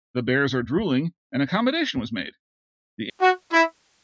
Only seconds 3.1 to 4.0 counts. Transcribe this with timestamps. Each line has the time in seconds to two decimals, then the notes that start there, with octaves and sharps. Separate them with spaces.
3.21 F#4
3.53 E4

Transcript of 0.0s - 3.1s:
the bears are drooling, an accommodation was made. The